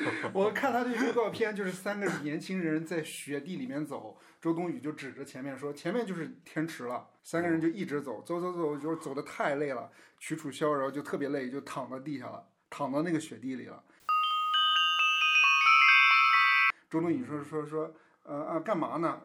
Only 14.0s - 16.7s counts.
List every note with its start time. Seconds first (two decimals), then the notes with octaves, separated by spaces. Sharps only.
14.09 D#6
14.23 G7
14.31 D#6
14.54 G6 F#7
14.76 G6 F7
14.99 D#6 E7
15.21 D#6 D#7
15.35 D#7
15.44 C#6 E7
15.61 C#7
15.66 E6 D7
15.82 C7
15.88 G6 C#7
16.11 C#6 D7
16.33 C#6 B6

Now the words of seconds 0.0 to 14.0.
我看他的预告片，就是三个年轻人在雪地里面走，周冬雨就指着前面说：“前面就是天池了。”三个人就一直走，走走走，就是走的太累了。曲楚萧然后就特别累，就躺到地下了，躺到那个雪地里了。